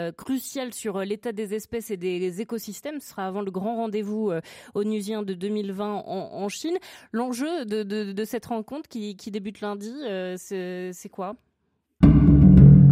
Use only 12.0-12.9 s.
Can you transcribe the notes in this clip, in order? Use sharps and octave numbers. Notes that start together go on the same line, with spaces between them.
D4
C#2
F#3
C#3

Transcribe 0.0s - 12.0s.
crucial sur l'état des espèces et des écosystèmes. Ce sera avant le grand rendez-vous onusien de 2020 en, en Chine. L'enjeu de, cette rencontre qui débute lundi, c'est quoi?